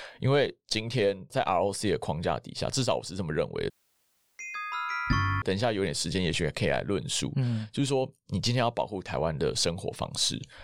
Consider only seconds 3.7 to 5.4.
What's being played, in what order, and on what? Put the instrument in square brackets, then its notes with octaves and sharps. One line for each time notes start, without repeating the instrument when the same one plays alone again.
[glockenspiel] C7 D#7
D#6 G#6
B5 E6 F6
F6 B6 D7
[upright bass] G1 C#4 [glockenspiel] C#6 A6